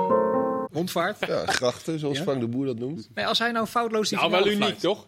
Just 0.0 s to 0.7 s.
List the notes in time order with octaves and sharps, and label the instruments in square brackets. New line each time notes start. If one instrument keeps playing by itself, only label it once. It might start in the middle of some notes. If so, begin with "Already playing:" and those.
Already playing: [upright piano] F#3 [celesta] A#4 A#5
[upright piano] A3 [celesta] C5 C6
[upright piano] C4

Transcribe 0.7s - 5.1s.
Rondvaart. Ja, grachten, zoals Ja? Frank de Boer dat noemt. Nee, als hij nou foutloos die nou, wel uniek toch?